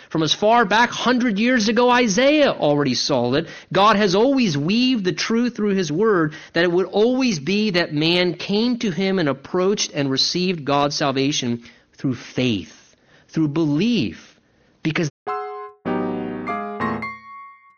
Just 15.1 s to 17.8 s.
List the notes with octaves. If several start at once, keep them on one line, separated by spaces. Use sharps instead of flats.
G#4 F#5 C6 E6
A1 F#3 B3 D#4 G4 G5
G#3 G#4 F5 D6 C7
E2 A#2 A3 C6 C#6 A#6
C#6 C7